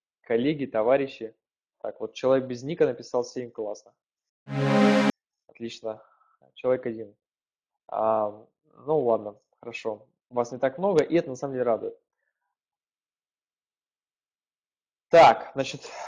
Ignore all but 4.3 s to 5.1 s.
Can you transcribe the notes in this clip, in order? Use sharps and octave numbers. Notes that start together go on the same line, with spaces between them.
C#3 G#3 C4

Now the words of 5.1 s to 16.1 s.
Отлично. Человек один. А, ну ладно, хорошо. Вас не так много, и это на самом деле радует. Так, значит,